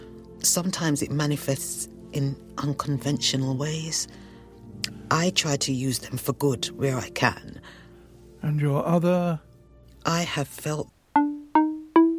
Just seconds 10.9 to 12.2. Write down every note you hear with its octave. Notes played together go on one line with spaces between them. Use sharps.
D4
D#4
E4